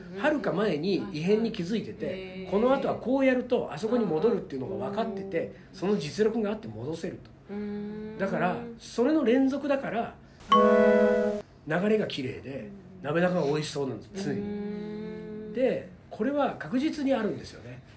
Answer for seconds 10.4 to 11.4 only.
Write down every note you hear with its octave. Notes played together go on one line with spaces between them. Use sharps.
G#3 A3 B4 E5 C#6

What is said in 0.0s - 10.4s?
はるか前に異変に気づいててこの後はこうやるとあそこに戻るっていうのが分かっててその実力があって戻せると。だからそれの連続だから